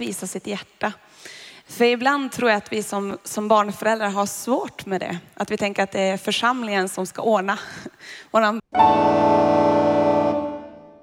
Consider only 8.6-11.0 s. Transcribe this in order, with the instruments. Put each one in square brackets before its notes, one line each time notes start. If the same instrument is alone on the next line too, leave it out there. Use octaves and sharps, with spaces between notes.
[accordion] E2 G#2 A3 [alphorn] D4 [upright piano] F#5 A5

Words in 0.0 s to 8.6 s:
visa sitt hjärta. För ibland tror jag att vi som, som barnföräldrar har svårt med det. Att vi tänker att det är församlingen som ska ordna vår